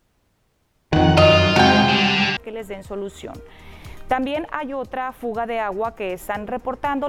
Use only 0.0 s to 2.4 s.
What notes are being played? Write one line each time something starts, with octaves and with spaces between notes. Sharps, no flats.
F2 D#3 F#5
F#2 F4 D#5
C3 G#3 F#4 G5
D3 G3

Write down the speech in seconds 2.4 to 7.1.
que les den solución. También hay otra fuga de agua que están reportando